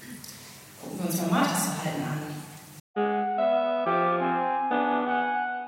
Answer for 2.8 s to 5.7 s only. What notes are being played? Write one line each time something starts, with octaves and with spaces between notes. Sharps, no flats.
G#3 F#5
B3 E5
F3 G4 D6
C4 G#5
B3 D4
F#5 G#5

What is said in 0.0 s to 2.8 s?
Gucken wir uns mal Marthas Verhalten an.